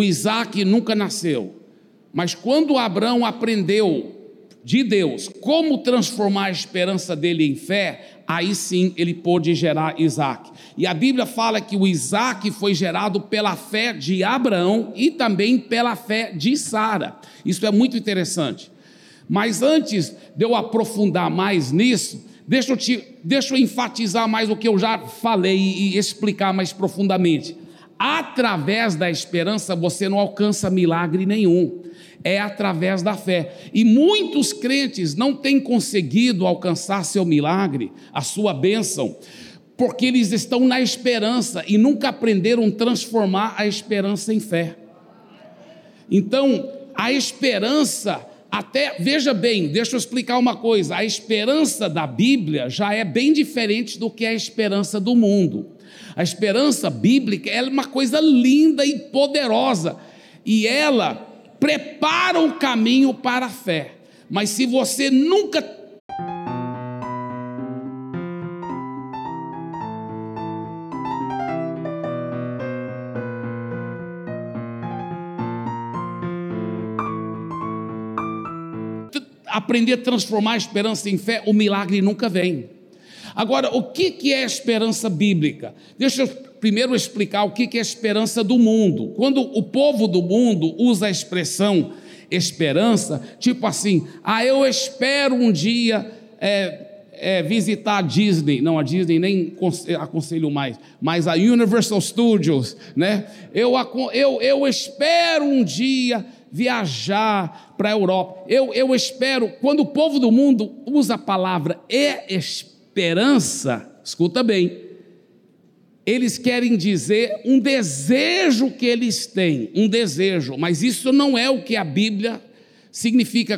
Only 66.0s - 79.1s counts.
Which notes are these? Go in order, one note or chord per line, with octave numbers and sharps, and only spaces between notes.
G5
F3
G#5
B2 A5
B2
B2 B5
B2
C3
C3
F3
F3
A#5
C3 B5
C3
A5
E3 A#5
E3 G#5
A#5
A2 A5
A2
E3 A5
E3
C3 B5
A5
A#5
C3
G5
F5
E3 E5
E3
D5
B2 D5
B2
B2 C5
B2
A#2 B4
A#2
F3 B4
F3
A#2 D#5
A#2
F3 G#5
G5
G#5
F3
A#2 A5
A#2 A#5
F3 C6
F3
A2
A2
D6
E3 C#6
E3
C6
A2 C#6
A2
E3 D6
E3 E6
A2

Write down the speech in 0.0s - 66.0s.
Isaac nunca nasceu. Mas quando Abraão aprendeu de Deus como transformar a esperança dele em fé, aí sim ele pôde gerar Isaac. E a Bíblia fala que o Isaac foi gerado pela fé de Abraão e também pela fé de Sara. Isso é muito interessante. Mas antes de eu aprofundar mais nisso, deixa eu, te, deixa eu enfatizar mais o que eu já falei e explicar mais profundamente. Através da esperança você não alcança milagre nenhum é através da fé. E muitos crentes não têm conseguido alcançar seu milagre, a sua bênção, porque eles estão na esperança e nunca aprenderam a transformar a esperança em fé. Então, a esperança, até, veja bem, deixa eu explicar uma coisa: a esperança da Bíblia já é bem diferente do que a esperança do mundo. A esperança bíblica é uma coisa linda e poderosa, e ela prepara o caminho para a fé. Mas se você nunca